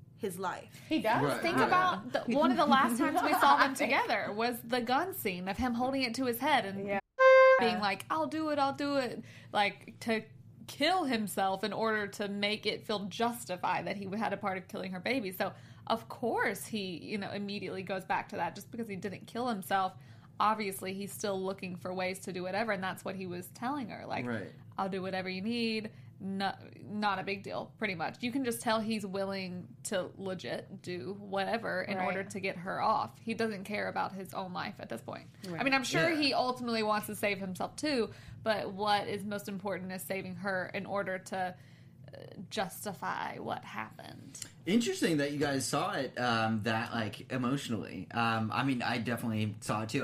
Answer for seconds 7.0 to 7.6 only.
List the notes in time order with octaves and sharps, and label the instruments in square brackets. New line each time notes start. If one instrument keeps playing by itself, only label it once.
[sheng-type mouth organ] C5